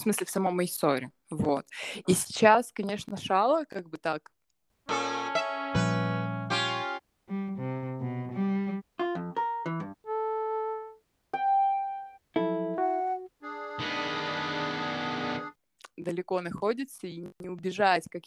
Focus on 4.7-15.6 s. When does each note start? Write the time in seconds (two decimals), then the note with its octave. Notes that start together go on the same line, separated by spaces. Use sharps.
4.89 A#2 C#4 A4
5.35 E5
5.75 A#2 F3 G3 B4
6.50 C#4 F4 G4
7.29 G3
7.58 C3
8.00 B2
8.32 G3
8.99 F4
9.15 F2
9.37 A#4
9.66 E3
9.80 G2
10.07 A4
11.33 G5
12.36 F3 F#3 E4 A4
12.78 F#4 F#5
13.42 D4 G#4
13.79 D#3 B3